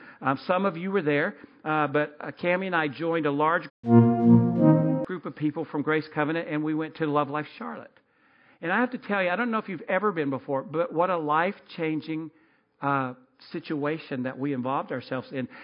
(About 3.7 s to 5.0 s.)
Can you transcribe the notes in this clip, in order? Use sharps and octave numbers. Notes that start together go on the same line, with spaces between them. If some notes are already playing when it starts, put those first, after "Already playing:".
A#2 A#3 F4
A#2 F3 A#3
D#3 C4 D#4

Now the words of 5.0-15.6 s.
group of people from Grace Covenant, and we went to Love Life Charlotte. And I have to tell you, I don't know if you've ever been before, but what a life changing uh, situation that we involved ourselves in.